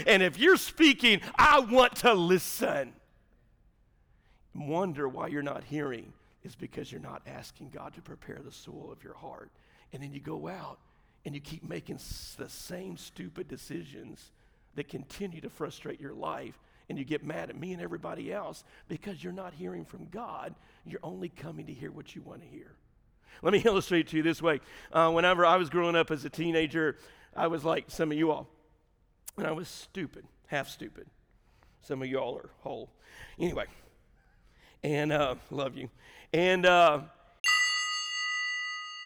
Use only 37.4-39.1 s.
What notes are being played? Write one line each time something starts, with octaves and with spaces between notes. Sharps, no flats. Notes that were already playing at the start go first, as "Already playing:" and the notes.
D#6 B6 F7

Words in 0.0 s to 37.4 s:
And if you're speaking, I want to listen. Wonder why you're not hearing is because you're not asking God to prepare the soil of your heart. And then you go out and you keep making the same stupid decisions that continue to frustrate your life. And you get mad at me and everybody else because you're not hearing from God. You're only coming to hear what you want to hear. Let me illustrate to you this way. Uh, whenever I was growing up as a teenager, I was like some of you all. And I was stupid, half stupid. Some of y'all are whole. Anyway, and uh, love you. And uh,